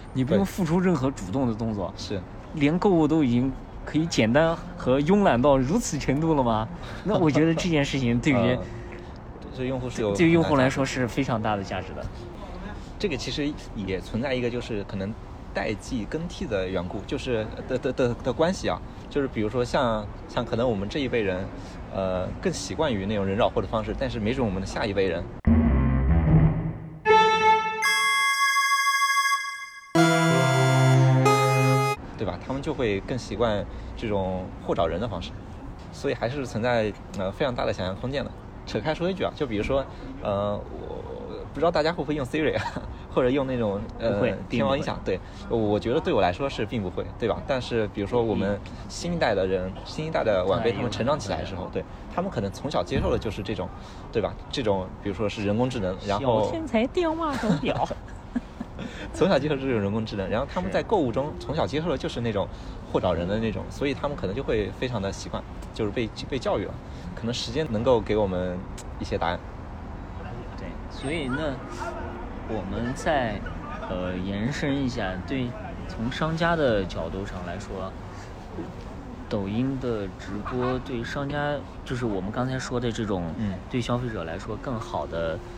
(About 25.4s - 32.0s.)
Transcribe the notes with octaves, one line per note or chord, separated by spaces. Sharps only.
E2 A3 A#3
C2
E2
E1 A1 D#3
A4
C#6 G#6 C7
E3 E4 F5
C3
G#4 D#6